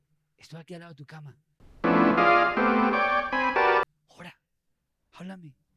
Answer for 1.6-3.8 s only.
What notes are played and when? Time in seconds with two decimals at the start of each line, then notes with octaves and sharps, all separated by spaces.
1.84 F3 A3 B3 C#4 D4 E4
2.17 F4 G#4 D5 D#5 F5
2.57 A3 B3 C4 G4
2.93 C#5 D5 G5
3.32 C4 G#5 B5
3.56 F#4 G4 A#4 B4 D5 A5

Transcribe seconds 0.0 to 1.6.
estoy aquí al lado de tu cama.